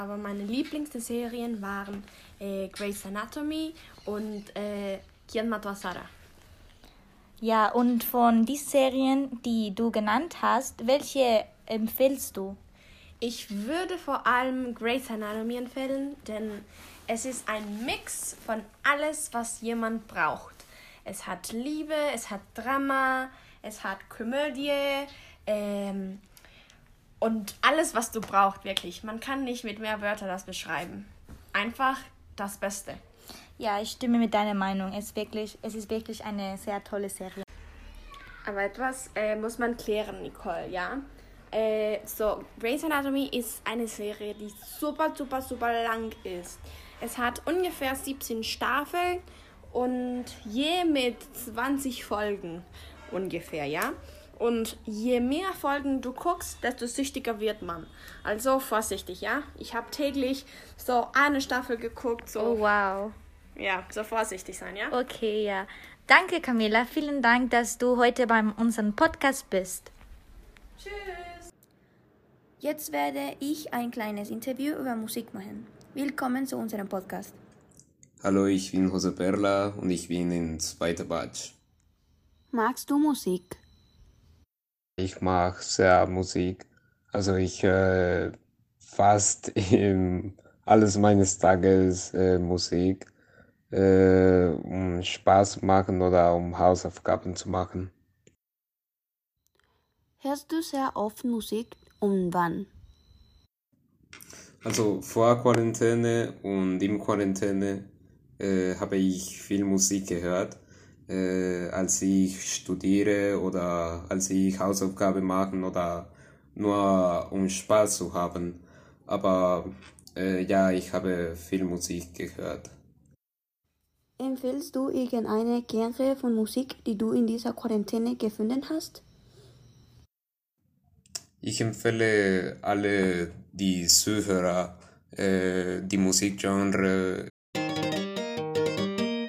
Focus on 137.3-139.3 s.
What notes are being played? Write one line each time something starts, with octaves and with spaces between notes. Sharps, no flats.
D#3 C5
C#5
D#3
C5
D#5
G3 C#5
A#3 D#5
D#3
D#3 A#4
C5
G3 C#5
A#3 D#5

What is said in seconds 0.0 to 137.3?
aber meine Lieblingsserien waren äh, Grey's Anatomy und äh, Quien mató a Sarah. Ja, und von den Serien, die du genannt hast, welche empfiehlst du? Ich würde vor allem Grey's Anatomy empfehlen, denn es ist ein Mix von alles, was jemand braucht. Es hat Liebe, es hat Drama, es hat Komödie ähm, und alles, was du brauchst, wirklich. Man kann nicht mit mehr Wörtern das beschreiben. Einfach das Beste. Ja, ich stimme mit deiner Meinung. Es ist wirklich, es ist wirklich eine sehr tolle Serie. Aber etwas äh, muss man klären, Nicole, ja? Äh, so, Grey's Anatomy ist eine Serie, die super, super, super lang ist. Es hat ungefähr 17 Staffeln und je mit 20 Folgen ungefähr, ja? Und je mehr Folgen du guckst, desto süchtiger wird man. Also vorsichtig, ja? Ich habe täglich so eine Staffel geguckt. So. Oh, wow. Ja, so vorsichtig sein, ja? Okay, ja. Danke, Camilla. Vielen Dank, dass du heute bei unserem Podcast bist. Tschüss. Jetzt werde ich ein kleines Interview über Musik machen. Willkommen zu unserem Podcast. Hallo, ich bin Jose Perla und ich bin in zweiter Batch. Magst du Musik? Ich mag sehr Musik. Also ich höre fast alles meines Tages äh, Musik äh, um Spaß zu machen oder um Hausaufgaben zu machen. Hörst du sehr oft Musik und wann? Also vor Quarantäne und im Quarantäne äh, habe ich viel Musik gehört, äh, als ich studiere oder als ich Hausaufgaben machen oder nur um Spaß zu haben. Aber äh, ja, ich habe viel Musik gehört. Empfiehlst du irgendeine Genre von Musik, die du in dieser Quarantäne gefunden hast? Ich empfehle alle die Zuhörer äh, die Musikgenre